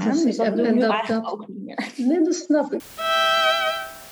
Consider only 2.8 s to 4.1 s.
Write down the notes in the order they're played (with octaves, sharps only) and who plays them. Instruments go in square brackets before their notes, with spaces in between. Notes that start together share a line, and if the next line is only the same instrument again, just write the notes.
[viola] E5 G5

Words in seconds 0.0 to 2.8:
Precies. Dus dat En- nu dat- eigenlijk dat- ook niet meer. Nee, dat snap ik.